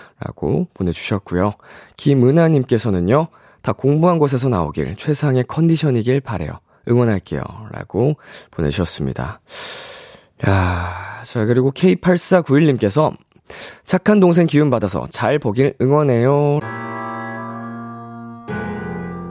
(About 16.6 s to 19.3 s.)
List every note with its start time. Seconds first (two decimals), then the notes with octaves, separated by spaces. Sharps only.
16.61 A#2 E4 G4 C#5
17.47 A#3
18.48 F1 A#2 G#3 B4 G5
18.78 G4